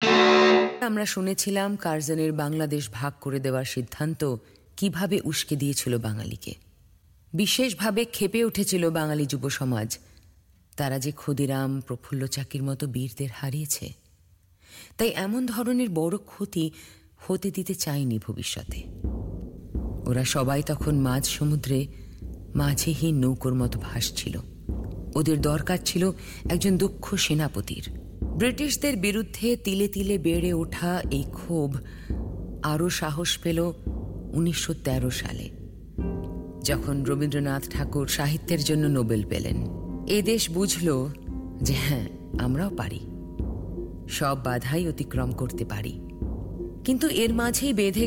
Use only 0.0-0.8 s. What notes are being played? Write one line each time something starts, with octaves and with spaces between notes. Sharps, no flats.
A3 F#4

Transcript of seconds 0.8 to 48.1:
আমরা শুনেছিলাম কার্জনের বাংলাদেশ ভাগ করে দেওয়ার সিদ্ধান্ত কীভাবে উস্কে দিয়েছিল বাঙালিকে। বিশেষভাবে খেপে উঠেছিল বাঙালি যুব সমাজ। তারা যে ক্ষুদিরাম, প্রফুল্ল চাকির মতো বীরদের হারিয়েছে। তাই এমন ধরনের বড় ক্ষতি হতে দিতে চায়নি ভবিষ্যতে। ওরা সবাই তখন মাঝ সমুদ্রে মাঝেহীন নৌকোর মতো ভাসছিল। ওদের দরকার ছিল একজন দক্ষ সেনাপতির। ব্রিটিশদের বিরুদ্ধে তিলে তিলে বেড়ে ওঠা এই ক্ষোভ আরও সাহস পেল উনিশশো তেরো সালে, যখন রবীন্দ্রনাথ ঠাকুর সাহিত্যের জন্য নোবেল পেলেন। এ দেশ বুঝল যে হ্যাঁ আমরাও পারি। সব বাধাই অতিক্রম করতে পারি। কিন্তু এর মাঝেই বেঁধে